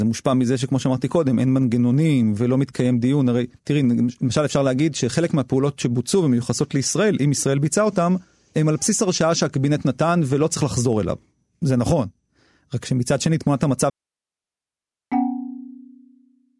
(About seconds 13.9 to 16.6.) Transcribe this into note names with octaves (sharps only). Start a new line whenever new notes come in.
B3 C#4 F#5 G5